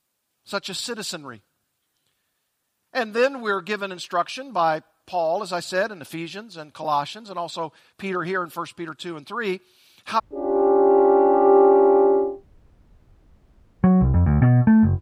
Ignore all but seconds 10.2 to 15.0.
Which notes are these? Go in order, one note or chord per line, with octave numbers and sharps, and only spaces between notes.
C#4 D4 F4 G4
F#3
C2
F2
D2
B2
A3
F#1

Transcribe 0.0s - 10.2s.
such a citizenry? And then we're given instruction by Paul, as I said, in Ephesians and Colossians, and also Peter here in 1 Peter 2 and 3, how